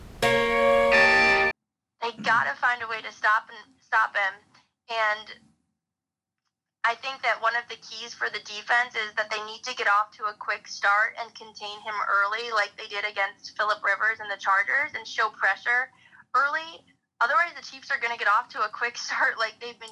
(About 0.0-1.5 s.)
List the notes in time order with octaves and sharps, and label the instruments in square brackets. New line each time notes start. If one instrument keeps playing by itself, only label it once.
[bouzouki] A#3 [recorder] C#5
[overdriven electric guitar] G4 D#5 [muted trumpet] A5